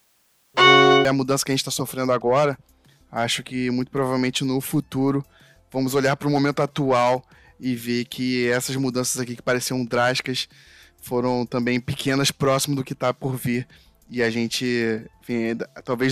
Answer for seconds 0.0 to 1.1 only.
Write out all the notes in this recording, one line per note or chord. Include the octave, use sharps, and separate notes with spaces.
C#3 F#4 F#5